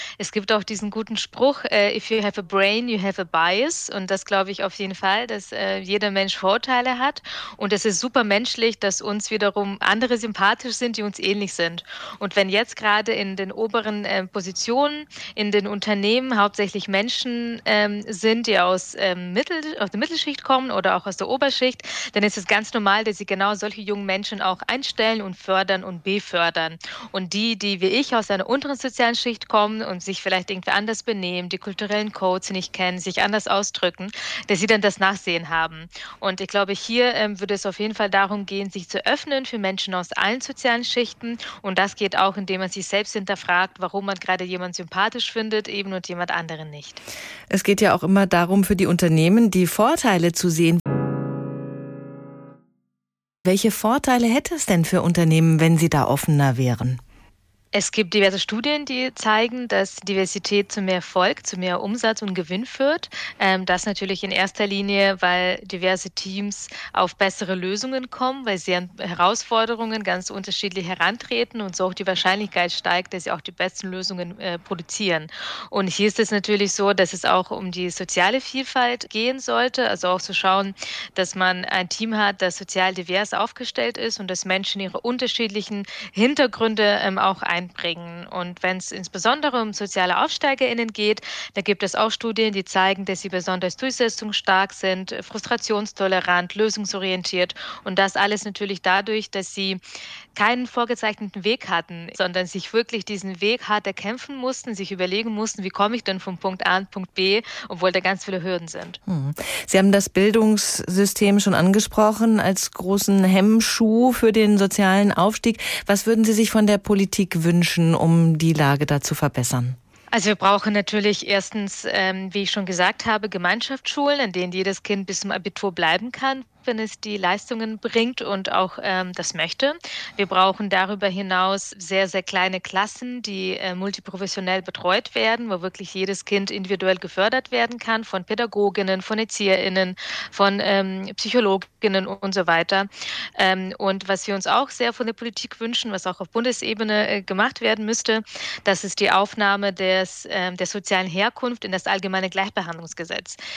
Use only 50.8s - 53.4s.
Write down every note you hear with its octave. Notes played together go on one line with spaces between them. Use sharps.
C#3 E3 G3 G#3 B3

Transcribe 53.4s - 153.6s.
Welche Vorteile hätte es denn für Unternehmen, wenn sie da offener wären? Es gibt diverse Studien, die zeigen, dass Diversität zu mehr Erfolg, zu mehr Umsatz und Gewinn führt. Ähm, das natürlich in erster Linie, weil diverse Teams auf bessere Lösungen kommen, weil sie an Herausforderungen ganz unterschiedlich herantreten und so auch die Wahrscheinlichkeit steigt, dass sie auch die besten Lösungen äh, produzieren. Und hier ist es natürlich so, dass es auch um die soziale Vielfalt gehen sollte, also auch zu schauen, dass man ein Team hat, das sozial divers aufgestellt ist und dass Menschen ihre unterschiedlichen Hintergründe ähm, auch ein einbringen. Und wenn es insbesondere um soziale AufsteigerInnen geht, da gibt es auch Studien, die zeigen, dass sie besonders durchsetzungsstark sind, frustrationstolerant, lösungsorientiert und das alles natürlich dadurch, dass sie keinen vorgezeichneten Weg hatten, sondern sich wirklich diesen Weg hart erkämpfen mussten, sich überlegen mussten, wie komme ich denn von Punkt A an Punkt B, obwohl da ganz viele Hürden sind. Hm. Sie haben das Bildungssystem schon angesprochen als großen Hemmschuh für den sozialen Aufstieg. Was würden Sie sich von der Politik wünschen, um die Lage da zu verbessern? Also wir brauchen natürlich erstens, ähm, wie ich schon gesagt habe, Gemeinschaftsschulen, in denen jedes Kind bis zum Abitur bleiben kann, wenn es die Leistungen bringt und auch ähm, das möchte. Wir brauchen darüber hinaus sehr, sehr kleine Klassen, die äh, multiprofessionell betreut werden, wo wirklich jedes Kind individuell gefördert werden kann von Pädagoginnen, von ErzieherInnen, von ähm, Psychologinnen und so weiter. Ähm, und was wir uns auch sehr von der Politik wünschen, was auch auf Bundesebene äh, gemacht werden müsste, das ist die Aufnahme des, äh, der sozialen Herkunft in das allgemeine Gleichbehandlungsgesetz.